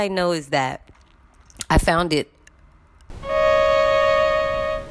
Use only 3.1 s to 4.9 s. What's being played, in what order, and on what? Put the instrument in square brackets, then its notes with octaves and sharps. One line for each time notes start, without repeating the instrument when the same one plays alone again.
[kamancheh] C#5 D#5